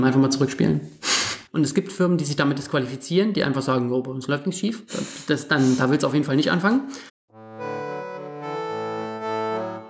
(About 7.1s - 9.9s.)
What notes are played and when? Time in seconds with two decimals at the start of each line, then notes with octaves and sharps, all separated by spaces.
7.31 A2
7.59 D3 B4
7.87 F#3
8.14 D3
8.41 E3 A4
8.69 A2
8.97 A3
9.25 A2
9.51 F#3